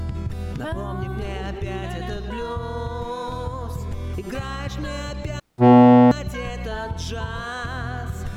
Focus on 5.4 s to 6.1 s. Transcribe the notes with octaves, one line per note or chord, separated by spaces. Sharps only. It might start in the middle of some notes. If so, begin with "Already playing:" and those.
B2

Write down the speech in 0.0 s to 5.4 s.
Напомни мне опять этот блюз. Играешь мне опять